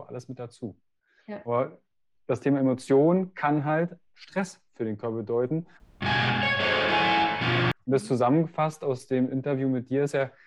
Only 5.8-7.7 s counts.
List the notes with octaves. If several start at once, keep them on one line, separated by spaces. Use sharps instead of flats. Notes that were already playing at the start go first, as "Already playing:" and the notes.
G2 B2 G#3 G#5
C#5
F#3 G#4 A4 C5 C#5 D#5
A3 E4 C#5 G#5
B2 F3 C#4 F4